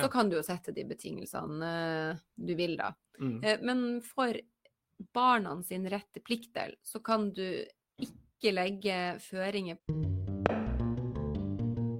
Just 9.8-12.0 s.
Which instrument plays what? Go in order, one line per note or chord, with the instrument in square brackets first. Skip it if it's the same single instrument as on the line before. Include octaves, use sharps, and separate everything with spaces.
[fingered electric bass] D#3
F#2
G2
A3
B1
A#2
B2
D2
G2
A#2
A#2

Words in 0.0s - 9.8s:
så kan du jo sette de betingelsene uh, du vil, da. Mm. Uh, men for barna sin rett til pliktdel, så kan du ikke legge føringer